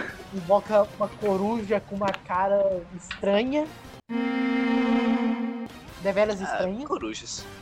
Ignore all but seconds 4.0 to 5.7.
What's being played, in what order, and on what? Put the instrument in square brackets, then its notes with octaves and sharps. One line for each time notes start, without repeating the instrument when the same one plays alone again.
[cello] A#3 C4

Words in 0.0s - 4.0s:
invoca uma coruja com uma cara estranha,